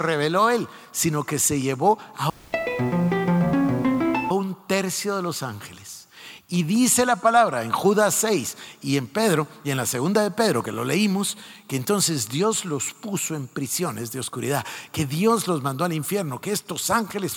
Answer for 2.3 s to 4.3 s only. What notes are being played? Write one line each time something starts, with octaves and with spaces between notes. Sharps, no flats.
E5
B4
B2
F3
G4
F3
D#2
C#4
B2
C4
E4
A5